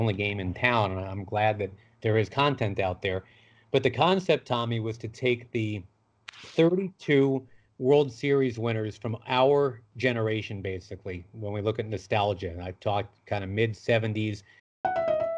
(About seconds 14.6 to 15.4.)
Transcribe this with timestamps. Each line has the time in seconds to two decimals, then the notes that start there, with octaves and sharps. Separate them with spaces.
14.85 F#5
14.96 E5
15.08 D#5
15.20 E5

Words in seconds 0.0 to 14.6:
only game in town, and I'm glad that there is content out there. But the concept, Tommy, was to take the 32 World Series winners from our generation, basically, when we look at nostalgia. And I've talked kind of mid 70s